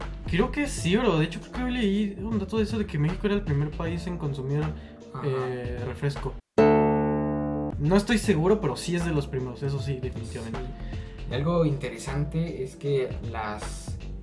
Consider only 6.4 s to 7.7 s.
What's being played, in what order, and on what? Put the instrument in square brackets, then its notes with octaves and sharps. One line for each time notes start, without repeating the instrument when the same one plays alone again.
[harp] D2 [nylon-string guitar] A4